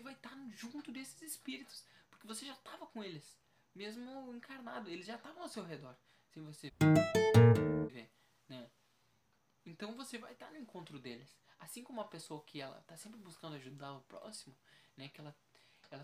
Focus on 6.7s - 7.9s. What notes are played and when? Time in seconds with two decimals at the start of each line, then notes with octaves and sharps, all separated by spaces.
6.81 D#3
6.95 E5
7.15 A4
7.34 A#2
7.55 D#2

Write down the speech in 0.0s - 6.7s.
vai estar junto desses espíritos, porque você já estava com eles, mesmo encarnado, eles já estavam ao seu redor, sem você